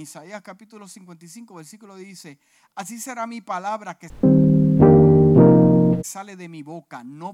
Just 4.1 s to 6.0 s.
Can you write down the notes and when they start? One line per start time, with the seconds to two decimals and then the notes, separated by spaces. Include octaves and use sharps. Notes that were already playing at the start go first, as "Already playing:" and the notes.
4.23 D#3 G3 C4
4.79 F2 D#3 A#3 D4 G4
5.36 C3 F3 A#3 D#4 A#4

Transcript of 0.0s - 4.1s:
Isaías capítulo 55, versículo dice, así será mi palabra que